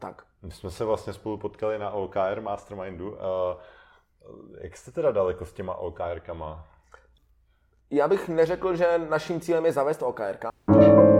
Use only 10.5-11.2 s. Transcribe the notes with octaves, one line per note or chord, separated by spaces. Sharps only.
G#2 E3 A3 C#4 C#5
D5
C#5
C5